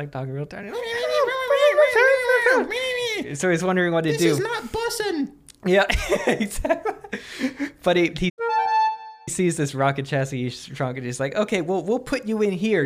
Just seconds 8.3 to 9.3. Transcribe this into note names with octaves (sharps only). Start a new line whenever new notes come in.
A#4
A5
G5
A5